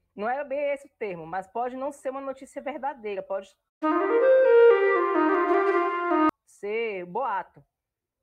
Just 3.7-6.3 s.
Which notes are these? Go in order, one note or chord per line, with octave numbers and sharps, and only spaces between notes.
D#4
F4
G4
A#4
C5
A#4
G4
F4
D#4
G4
F4
F4
G4
G4
F4
D#4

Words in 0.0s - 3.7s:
Não era bem esse o termo, mas pode não ser uma notícia verdadeira, pode